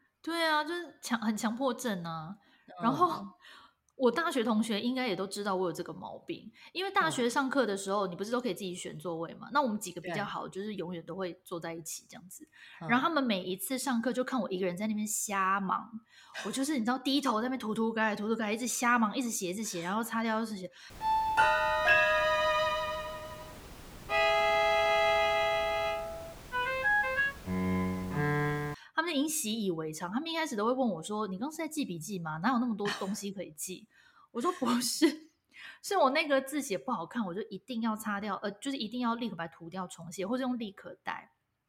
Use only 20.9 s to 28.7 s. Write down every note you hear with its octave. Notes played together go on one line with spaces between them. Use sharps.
A5
D#5 A5 B5 F6 F#6
F5 G#6 E7
G#4 E5
B4
C5
G#5
C5
C#5
F#2
D3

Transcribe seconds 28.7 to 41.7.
他们就已经习以为常，他们一开始都会问我说：“你刚刚是在记笔记吗？哪有那么多东西可以记？”我说：“不是，是我那个字写不好看，我就一定要擦掉，呃，就是一定要立刻把它涂掉重写，或者用立可带。”